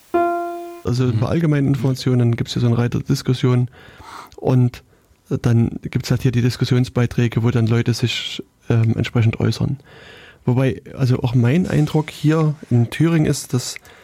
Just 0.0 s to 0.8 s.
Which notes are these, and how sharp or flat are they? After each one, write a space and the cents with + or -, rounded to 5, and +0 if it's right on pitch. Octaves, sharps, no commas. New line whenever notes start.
F4 -20